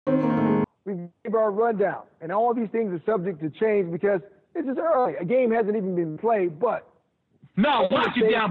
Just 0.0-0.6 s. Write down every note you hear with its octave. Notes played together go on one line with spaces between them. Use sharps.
D#3 C4
A#3
D#3
A3
G#3